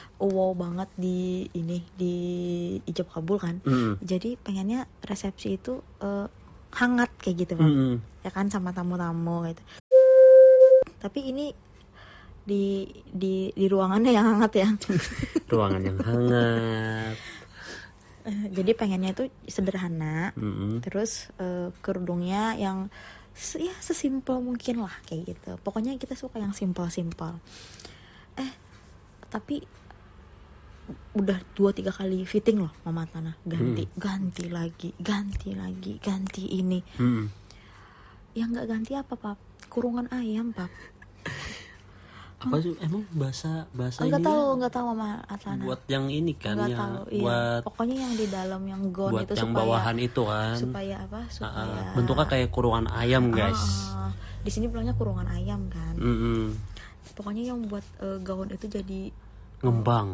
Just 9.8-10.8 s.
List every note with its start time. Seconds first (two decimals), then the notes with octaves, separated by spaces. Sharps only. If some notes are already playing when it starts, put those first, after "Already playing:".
9.92 C5
10.60 C5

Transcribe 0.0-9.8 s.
wow banget di ini di ijab kabul kan Mm-mm. jadi pengennya resepsi itu eh, hangat kayak gitu pap Mm-mm. ya kan sama tamu-tamu gitu